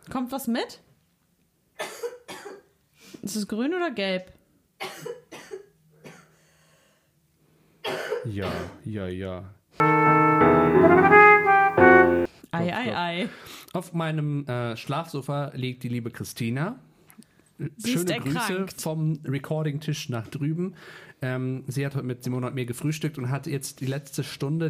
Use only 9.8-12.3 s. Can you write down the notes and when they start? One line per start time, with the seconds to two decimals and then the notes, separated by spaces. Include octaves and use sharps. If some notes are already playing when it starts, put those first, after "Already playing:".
Already playing: D#3 A4
10.06 D#3
10.41 E2 E3
10.75 F#2 F#3
10.81 E4
10.88 F4
10.95 F#4
11.01 G4
11.09 G#4
11.43 G4
11.77 F2 F3 F#4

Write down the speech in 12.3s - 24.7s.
Ei, ei, ei. Auf meinem äh, Schlafsofa liegt die liebe Christina. Sie Schöne Grüße erkrankt. vom Recording-Tisch nach drüben. Ähm, sie hat heute mit Simone und mir gefrühstückt und hat jetzt die letzte Stunde,